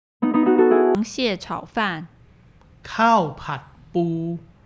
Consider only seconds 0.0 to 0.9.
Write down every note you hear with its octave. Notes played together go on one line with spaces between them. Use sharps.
B3 D#4
B3 D#4
D#4 F#4
F#4 A4
E4 G#4